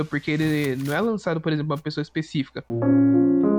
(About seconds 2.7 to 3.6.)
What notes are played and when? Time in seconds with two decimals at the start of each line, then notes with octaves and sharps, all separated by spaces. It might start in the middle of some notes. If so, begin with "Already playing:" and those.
Already playing: A#2
2.82 C#4
3.13 F3
3.43 G#3